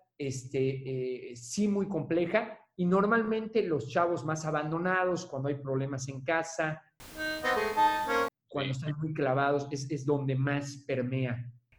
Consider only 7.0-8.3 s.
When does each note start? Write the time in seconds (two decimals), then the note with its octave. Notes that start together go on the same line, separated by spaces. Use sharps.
7.14 D#4
7.44 B3 C4 D#5
7.56 G#3 A3
7.77 D#4 A5
8.08 A#3 C4 C#4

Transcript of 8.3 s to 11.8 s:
cuando están muy clavados, es, es donde más permea.